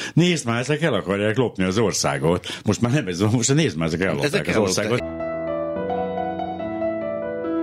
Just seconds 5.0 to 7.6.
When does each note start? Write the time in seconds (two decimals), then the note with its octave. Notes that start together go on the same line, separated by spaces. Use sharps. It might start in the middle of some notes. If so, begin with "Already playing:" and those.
Already playing: E2 E5
5.20 E5
5.34 E3
5.47 D5
5.76 F#2 B4
5.90 F#5
5.96 E5
6.17 E3 F#5
6.39 F#5
6.59 A2 E5
6.81 E5
7.01 E3 D5
7.22 B4
7.44 E4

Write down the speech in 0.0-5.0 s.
Nézd már, ezek el akarják lopni az országot. Most már nem ez van, most nézd már, ezek ellopták ezek az országot.